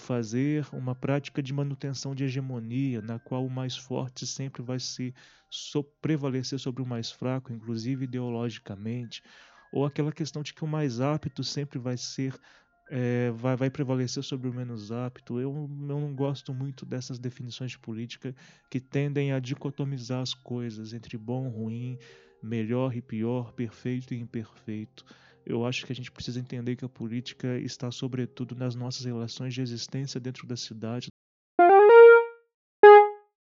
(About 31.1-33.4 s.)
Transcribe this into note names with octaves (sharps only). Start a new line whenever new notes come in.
F4
G4
G#4
A#4
G#4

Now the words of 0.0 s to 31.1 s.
fazer, uma prática de manutenção de hegemonia, na qual o mais forte sempre vai se so prevalecer sobre o mais fraco, inclusive ideologicamente, ou aquela questão de que o mais apto sempre vai ser é, vai, vai, prevalecer sobre o menos apto. Eu, eu não gosto muito dessas definições de política que tendem a dicotomizar as coisas entre bom, ruim, melhor e pior, perfeito e imperfeito. Eu acho que a gente precisa entender que a política está, sobretudo, nas nossas relações de existência dentro da cidade,